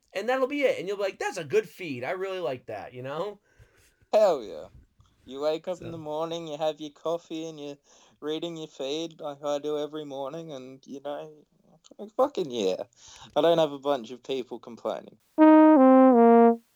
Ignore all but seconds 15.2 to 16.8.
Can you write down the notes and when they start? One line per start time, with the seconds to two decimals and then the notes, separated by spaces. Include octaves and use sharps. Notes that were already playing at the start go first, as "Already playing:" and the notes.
15.39 D#4
15.77 C4
16.15 A#3